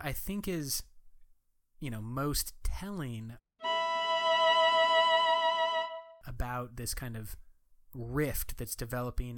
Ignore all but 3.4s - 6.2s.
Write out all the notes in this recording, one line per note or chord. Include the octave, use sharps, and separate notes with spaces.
E5 B5